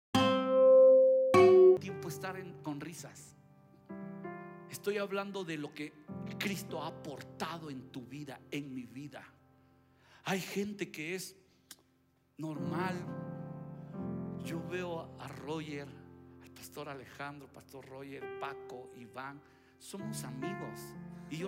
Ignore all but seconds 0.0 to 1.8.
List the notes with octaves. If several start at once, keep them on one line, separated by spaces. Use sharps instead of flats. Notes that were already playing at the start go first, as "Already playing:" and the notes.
C4
F#4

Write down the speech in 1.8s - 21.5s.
tiempo estar con risas. Estoy hablando de lo que Cristo ha aportado en tu vida, en mi vida. Hay gente que es normal. Yo veo a Roger, al pastor Alejandro, pastor Roger, Paco, Iván. Somos amigos. Y yo